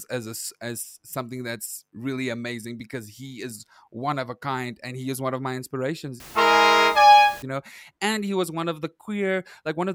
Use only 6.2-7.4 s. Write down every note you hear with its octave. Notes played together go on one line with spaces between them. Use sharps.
G#3 E4 G#4 A#4 C6
D5 G#5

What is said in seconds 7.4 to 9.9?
you know? And he was one of the queer like one of